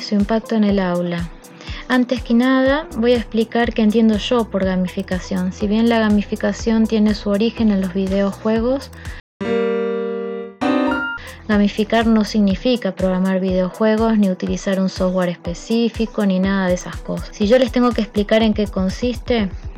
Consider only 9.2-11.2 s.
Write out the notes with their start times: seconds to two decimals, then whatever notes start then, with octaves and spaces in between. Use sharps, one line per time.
9.41 G3 A#3
10.61 B3 C4 D4 D#4 F#4
10.87 A#5 F6